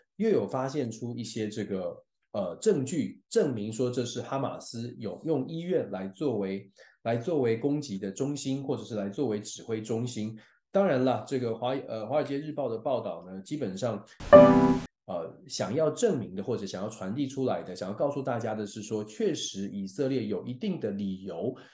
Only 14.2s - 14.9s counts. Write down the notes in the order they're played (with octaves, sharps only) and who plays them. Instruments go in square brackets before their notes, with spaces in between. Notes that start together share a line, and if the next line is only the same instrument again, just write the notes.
[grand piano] C3 E3 G3 B3 [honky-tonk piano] D5